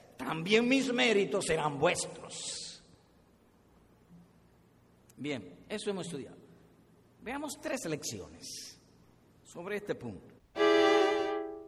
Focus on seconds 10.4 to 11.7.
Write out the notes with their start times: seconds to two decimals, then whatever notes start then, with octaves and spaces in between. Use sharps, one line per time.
10.57 E4 G4 G#4 D5 G5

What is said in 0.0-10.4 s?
También mis méritos serán vuestros. Bien, eso hemos estudiado. Veamos tres lecciones sobre este punto.